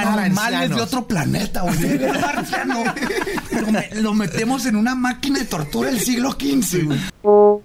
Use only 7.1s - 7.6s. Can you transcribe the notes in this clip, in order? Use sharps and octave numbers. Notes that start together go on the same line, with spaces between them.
G#3